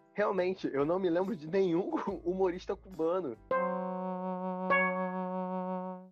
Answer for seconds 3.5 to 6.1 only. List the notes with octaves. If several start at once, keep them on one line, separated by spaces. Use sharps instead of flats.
F#3 C5
C#5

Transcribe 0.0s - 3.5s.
Realmente, eu não me lembro de nenhum humorista cubano.